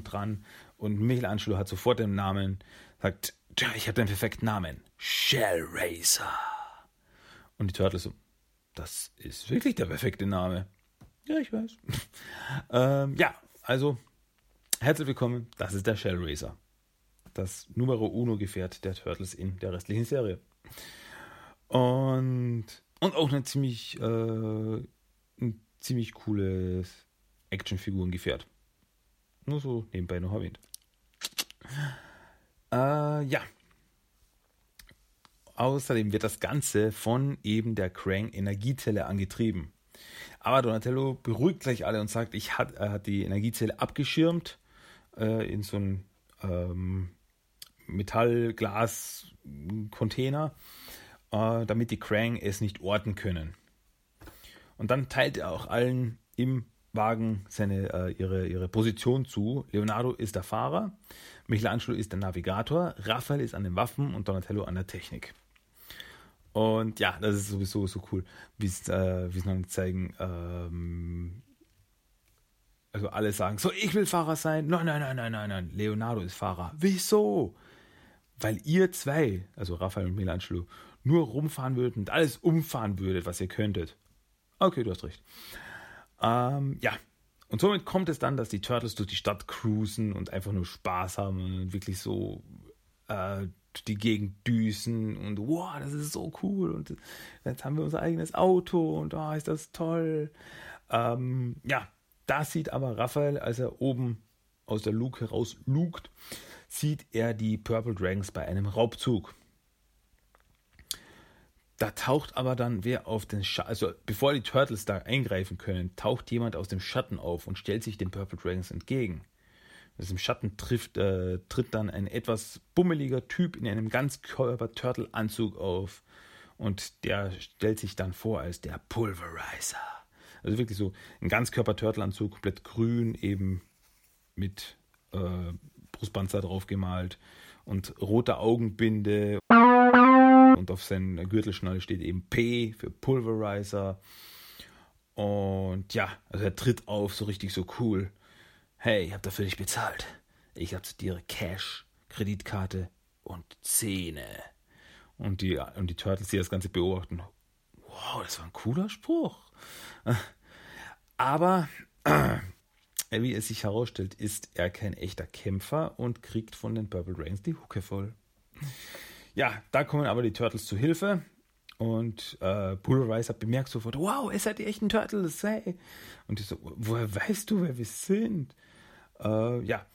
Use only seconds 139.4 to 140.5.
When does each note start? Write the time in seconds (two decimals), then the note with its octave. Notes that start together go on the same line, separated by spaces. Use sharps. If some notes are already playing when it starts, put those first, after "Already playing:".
139.50 A#3
139.64 B3
139.93 B3
140.05 C4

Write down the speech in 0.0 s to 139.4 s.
dran. Und Michelangelo hat sofort den Namen, sagt, tja, ich habe den perfekten Namen. Shell Racer. Und die Turtles so, das ist wirklich der perfekte Name. Ja, ich weiß. ähm, ja, also herzlich willkommen. Das ist der Shell Racer. Das Numero Uno Gefährt der Turtles in der restlichen Serie. Und, und auch eine ziemlich, äh, ein ziemlich cooles Actionfigurengefährt. Nur so nebenbei noch erwähnt. Äh, ja. Außerdem wird das Ganze von eben der Krang Energiezelle angetrieben. Aber Donatello beruhigt gleich alle und sagt, ich hat, er hat die Energiezelle abgeschirmt äh, in so einen ähm, Metall-Glas-Container, äh, damit die Krang es nicht orten können. Und dann teilt er auch allen im Wagen seine, äh, ihre, ihre Position zu. Leonardo ist der Fahrer, Michelangelo ist der Navigator, Raphael ist an den Waffen und Donatello an der Technik. Und ja, das ist sowieso so cool, wie es äh, noch zeigen. Ähm, also alle sagen, so, ich will Fahrer sein. Nein, nein, nein, nein, nein, nein. Leonardo ist Fahrer. Wieso? Weil ihr zwei, also Raphael und Michelangelo, nur rumfahren würdet und alles umfahren würdet, was ihr könntet. Okay, du hast recht. Ähm, ja, und somit kommt es dann, dass die Turtles durch die Stadt cruisen und einfach nur Spaß haben und wirklich so äh, die Gegend düsen und wow, das ist so cool und jetzt haben wir unser eigenes Auto und oh, ist das toll. Ähm, ja, da sieht aber Raphael, als er oben aus der Luke heraus lugt, sieht er die Purple Dragons bei einem Raubzug. Da taucht aber dann wer auf den Schatten, also bevor die Turtles da eingreifen können, taucht jemand aus dem Schatten auf und stellt sich den Purple Dragons entgegen. Aus dem Schatten trifft, äh, tritt dann ein etwas bummeliger Typ in einem Ganzkörper-Turtle-Anzug auf. Und der stellt sich dann vor als der Pulverizer. Also wirklich so ein Ganzkörper-Turtle-Anzug, komplett grün, eben mit äh, Brustpanzer drauf gemalt und rote Augenbinde